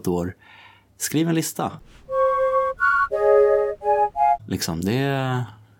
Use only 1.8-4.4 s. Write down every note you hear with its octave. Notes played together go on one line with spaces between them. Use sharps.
C5 C#6
C#6 F6 F#6
G#4 C#5 D#5
G#4 D5 G#5
F5 G#5